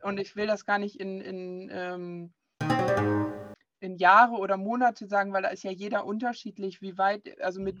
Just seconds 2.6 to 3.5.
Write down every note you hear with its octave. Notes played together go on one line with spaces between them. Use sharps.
D#3
C4
F#3
G3
G#2